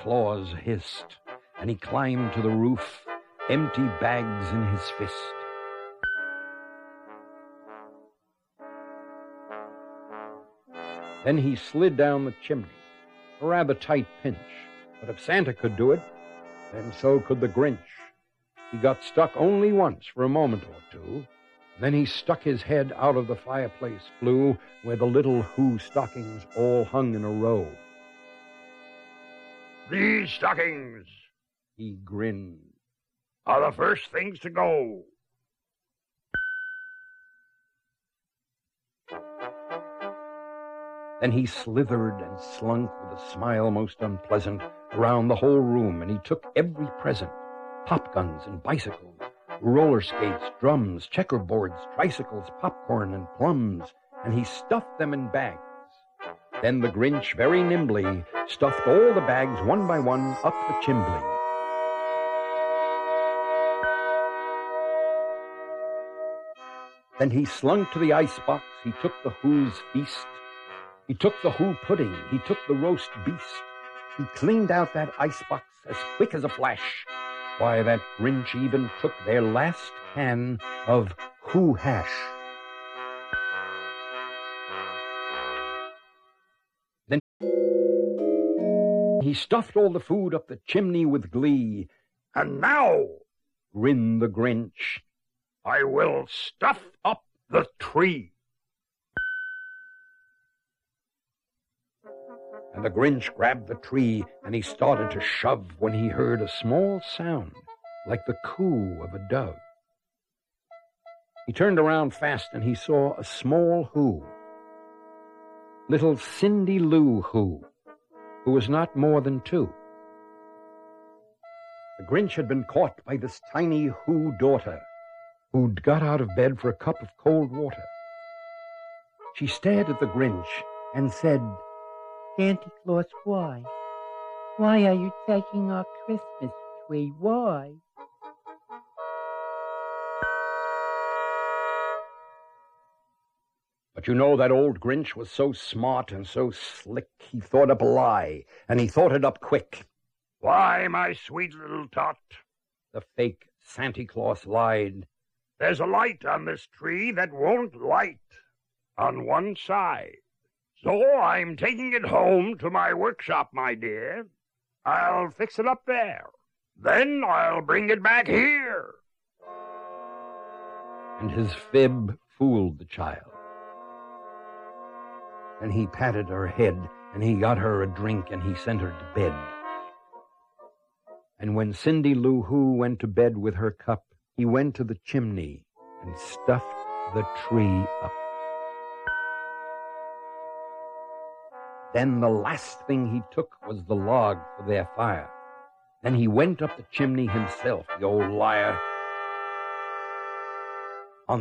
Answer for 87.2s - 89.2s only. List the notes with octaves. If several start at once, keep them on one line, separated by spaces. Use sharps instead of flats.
G#3 F4 F#4 B4 C5 D5
D#4 E4 G#4 C5 D5 E5
F#3 A#3 G#4 D#5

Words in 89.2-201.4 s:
he stuffed all the food up the chimney with glee, And now grinned the Grinch. I will stuff up the tree. And the Grinch grabbed the tree and he started to shove when he heard a small sound like the coo of a dove. He turned around fast and he saw a small Who. Little Cindy Lou Who, who was not more than two. The Grinch had been caught by this tiny Who daughter, who'd got out of bed for a cup of cold water. She stared at the Grinch and said, Santa Claus, why? Why are you taking our Christmas tree? Why? But you know that old Grinch was so smart and so slick, he thought up a lie, and he thought it up quick. Why, my sweet little tot, The fake Santa Claus lied. there's a light on this tree that won't light on one side. So I'm taking it home to my workshop, my dear. I'll fix it up there. Then I'll bring it back here. And his fib fooled the child. And he patted her head, and he got her a drink, and he sent her to bed. And when Cindy Lou Who went to bed with her cup, he went to the chimney and stuffed the tree up. Then the last thing he took was the log for their fire. Then he went up the chimney himself, the old liar. On